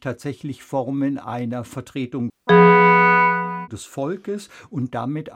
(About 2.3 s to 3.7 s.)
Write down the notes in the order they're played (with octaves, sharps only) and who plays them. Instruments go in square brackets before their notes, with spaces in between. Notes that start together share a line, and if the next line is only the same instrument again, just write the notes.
[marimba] F3 G#4 [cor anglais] B3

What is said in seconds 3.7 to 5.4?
des Volkes Volkes und damit